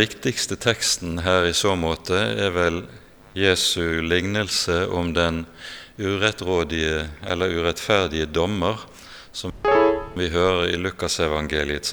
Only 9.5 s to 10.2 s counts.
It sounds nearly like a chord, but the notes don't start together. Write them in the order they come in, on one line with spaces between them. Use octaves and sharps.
G#4 C#5 A4 E4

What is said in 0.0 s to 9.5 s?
viktigste teksten her i så måte er vel Jesu lignelse om den urettrådige eller urettferdige dommer som